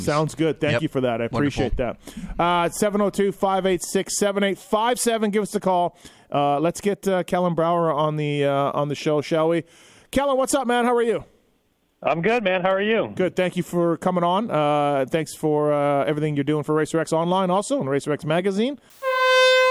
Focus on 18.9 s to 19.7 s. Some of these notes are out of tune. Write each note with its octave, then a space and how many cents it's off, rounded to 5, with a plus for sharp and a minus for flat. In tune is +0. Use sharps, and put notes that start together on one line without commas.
C5 -30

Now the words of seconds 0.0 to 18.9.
Sounds good. Thank Yep. you for that. I Wonderful. appreciate that. Uh, 702 586 7857. Give us a call. Uh, let's get uh, Kellen Brauer on the uh, on the show, shall we? Kellen, what's up, man? How are you? I'm good, man. How are you? Good. Thank you for coming on. Uh, thanks for uh, everything you're doing for RacerX Online, also and RacerX Magazine.